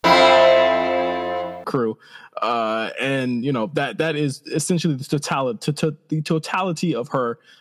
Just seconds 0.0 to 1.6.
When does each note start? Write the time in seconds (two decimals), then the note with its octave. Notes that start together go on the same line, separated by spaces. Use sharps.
0.04 F2 C4 E4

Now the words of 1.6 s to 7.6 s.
crew. Uh, and you know that that is essentially the totality to, to, the totality of her